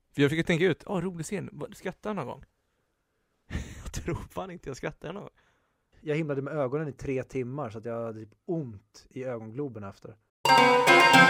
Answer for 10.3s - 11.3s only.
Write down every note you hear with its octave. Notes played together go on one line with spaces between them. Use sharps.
C4 A#5
B3
C4 F4 B4 C#5
A#5
F3 C4